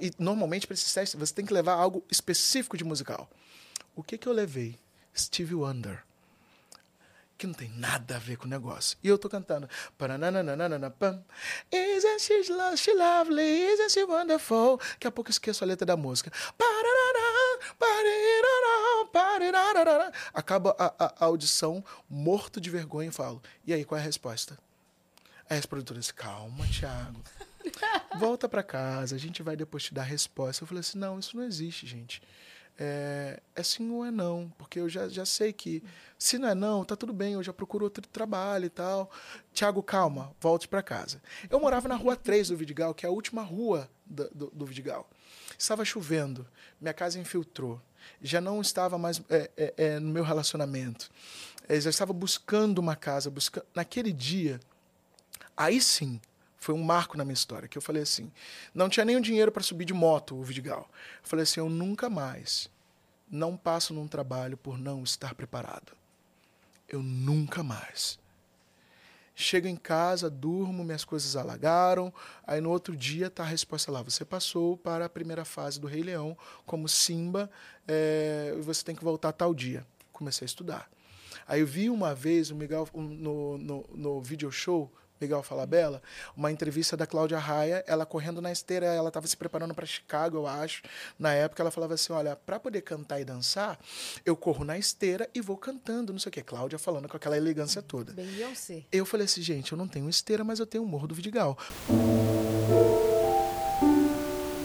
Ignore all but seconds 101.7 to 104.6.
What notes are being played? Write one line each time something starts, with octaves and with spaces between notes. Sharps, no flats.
A2 A#3 D5
F4 A4 A#4 E5
G5
D4 F#4